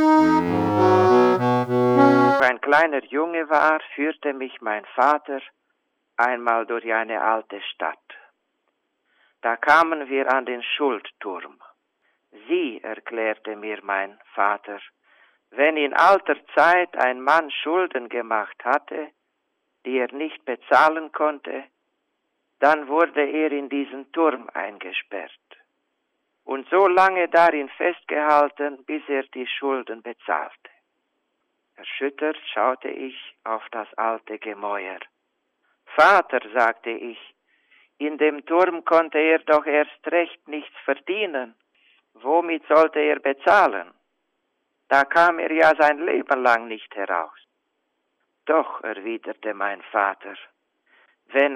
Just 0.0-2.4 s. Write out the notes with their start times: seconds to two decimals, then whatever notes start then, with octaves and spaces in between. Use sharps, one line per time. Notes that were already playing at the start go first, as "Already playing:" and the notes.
Already playing: D#4
0.17 F2
0.46 G#2
0.76 F#3
1.07 B2
1.37 B2
1.66 B2
1.96 C#4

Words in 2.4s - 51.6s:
ein kleiner Junge war, führte mich mein Vater einmal durch eine alte Stadt. Da kamen wir an den Schuldturm. Sie, erklärte mir mein Vater, wenn in alter Zeit ein Mann Schulden gemacht hatte, die er nicht bezahlen konnte, dann wurde er in diesen Turm eingesperrt und so lange darin festgehalten, bis er die Schulden bezahlte. Erschüttert schaute ich auf das alte Gemäuer. Vater, sagte ich, in dem Turm konnte er doch erst recht nichts verdienen. Womit sollte er bezahlen? Da kam er ja sein Leben lang nicht heraus. Doch, erwiderte mein Vater, wenn